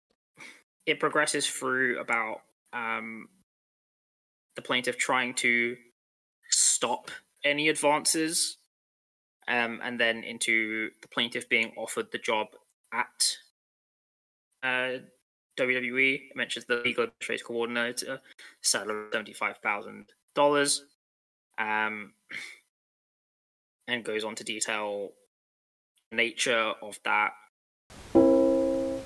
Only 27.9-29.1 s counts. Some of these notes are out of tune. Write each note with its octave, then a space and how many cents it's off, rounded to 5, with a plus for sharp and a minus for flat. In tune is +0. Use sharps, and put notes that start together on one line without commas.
C4 +40 E4 +0 A#4 +15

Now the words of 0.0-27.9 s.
it progresses through about um, the plaintiff trying to stop any advances, um, and then into the plaintiff being offered the job at uh, WWE. It mentions the legal administrative coordinator, salary seventy five thousand dollars, um, and goes on to detail nature of that